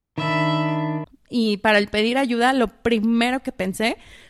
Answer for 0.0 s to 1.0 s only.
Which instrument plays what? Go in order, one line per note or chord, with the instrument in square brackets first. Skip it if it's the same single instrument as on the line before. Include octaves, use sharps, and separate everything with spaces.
[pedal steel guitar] D#3 D4 [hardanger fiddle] E5 B5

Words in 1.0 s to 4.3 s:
Y para el pedir ayuda, lo primero que pensé